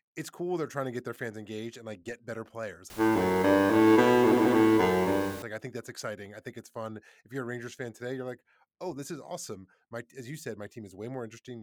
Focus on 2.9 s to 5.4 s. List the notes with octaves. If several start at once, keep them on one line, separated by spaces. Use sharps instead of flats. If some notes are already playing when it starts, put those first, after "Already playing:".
A2
F#2
G2
A2
B2
A2
B2
A2
B2
A2
F#2
G2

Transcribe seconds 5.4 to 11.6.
Like I think that's exciting. I think it's fun. If you're a Rangers fan today, you're like, oh, this is awesome. My as you said, my team is way more interesting.